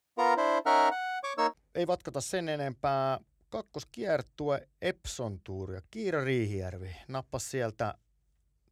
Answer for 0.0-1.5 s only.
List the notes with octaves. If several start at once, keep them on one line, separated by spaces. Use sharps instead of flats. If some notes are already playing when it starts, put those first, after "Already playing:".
B3 F4 A#4 A#5
D4 E4 C5
C#4 D#4 A#4 E5 F#5 F6
F#5
C#5 C#6 D6
A#3 D#4 C#5 E6